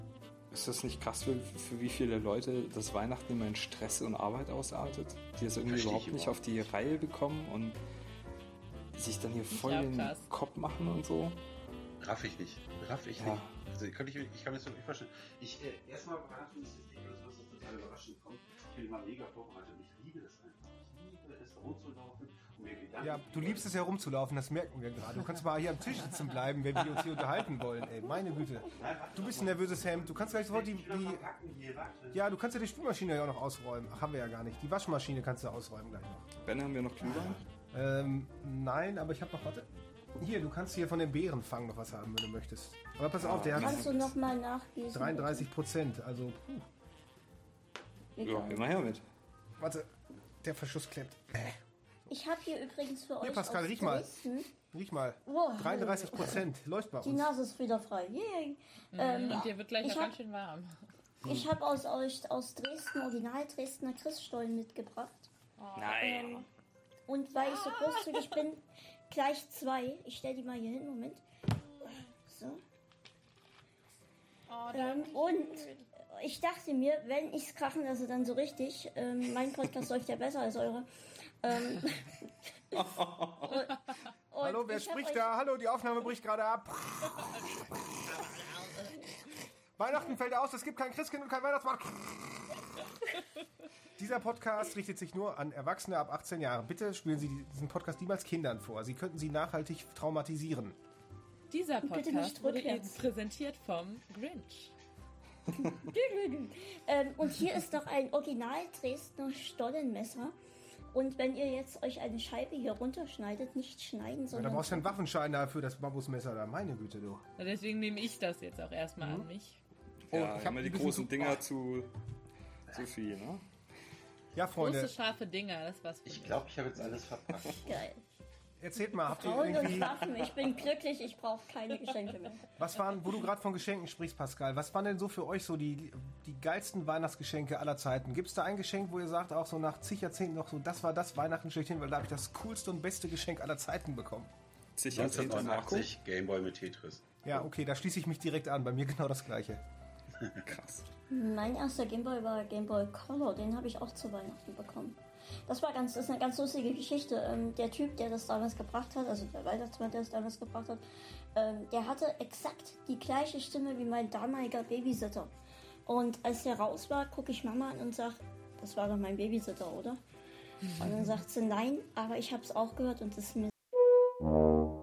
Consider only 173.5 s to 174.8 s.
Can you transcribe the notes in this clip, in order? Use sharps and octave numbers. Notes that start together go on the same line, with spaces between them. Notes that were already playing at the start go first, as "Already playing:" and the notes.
B4
D#2